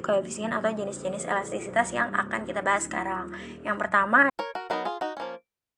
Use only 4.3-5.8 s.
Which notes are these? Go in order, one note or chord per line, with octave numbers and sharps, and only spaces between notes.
A#4 C#5
F#4 A#4
F#3 B3 D#4 F#4 A#4
F4 G#4
D#4 F#4
F3 A#3 C#4